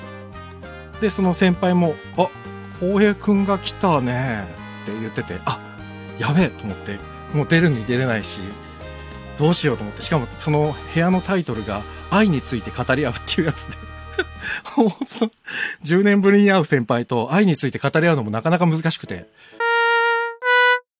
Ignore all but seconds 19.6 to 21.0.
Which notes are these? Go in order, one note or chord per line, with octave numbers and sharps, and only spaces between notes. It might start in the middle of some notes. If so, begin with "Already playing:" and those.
Already playing: A#4
B4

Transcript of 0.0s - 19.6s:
で、その先輩も、あ、浩平くんが来たねって言ってて、あ、やべえと思って、もう出るに出れないし、どうしようと思って、しかもその部屋のタイトルが愛について語り合うっていうやつで。10年ぶりに会う先輩と愛について語り合うのもなかなか難しくて、